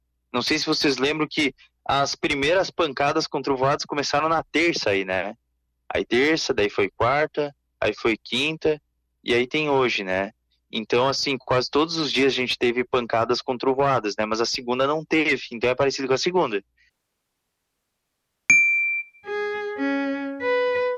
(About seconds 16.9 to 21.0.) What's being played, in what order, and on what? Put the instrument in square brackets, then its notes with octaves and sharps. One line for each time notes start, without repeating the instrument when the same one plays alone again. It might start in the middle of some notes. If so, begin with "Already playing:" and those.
[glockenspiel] D7
[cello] G#4
C#4
B4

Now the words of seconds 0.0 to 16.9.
Não sei se vocês lembram que as primeiras pancadas com trovoadas começaram na terça aí, né? Aí terça, daí foi quarta, aí foi quinta, e aí tem hoje, né? Então, assim, quase todos os dias a gente teve pancadas com trovoadas, né? Mas a segunda não teve, então é parecido com a segunda.